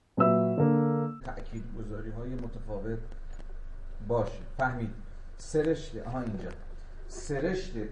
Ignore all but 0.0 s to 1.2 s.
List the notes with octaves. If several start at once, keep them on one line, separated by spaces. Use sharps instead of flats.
A#2 F#3 B4 E5 E6
D3 A#3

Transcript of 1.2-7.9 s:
تأکید گذاری های متفاوت باشه. فهمید. سرشت آها اینجا. سرشت